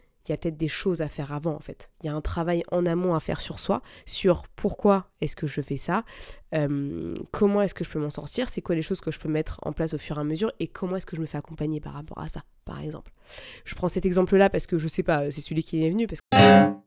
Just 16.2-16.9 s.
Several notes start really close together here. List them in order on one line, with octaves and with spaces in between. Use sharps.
C4 G2 C#3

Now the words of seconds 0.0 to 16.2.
il y a peut-être des choses à faire avant en fait. Il y a un travail en amont à faire sur soi, sur pourquoi est-ce que je fais ça, euh, comment est-ce que je peux m'en sortir, c'est quoi les choses que je peux mettre en place au fur et à mesure et comment est-ce que je me fais accompagner par rapport à ça, par exemple. Je prends cet exemple-là parce que je sais pas, c'est celui qui est venu parce